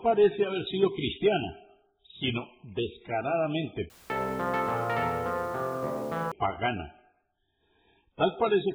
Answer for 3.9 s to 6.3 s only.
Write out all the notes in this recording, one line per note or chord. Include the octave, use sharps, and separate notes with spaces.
C2 A4
F3
A4
A#2
A#4
E2 A4
F3
C3
D2
E3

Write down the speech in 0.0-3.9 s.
parece haber sido cristiana, sino descaradamente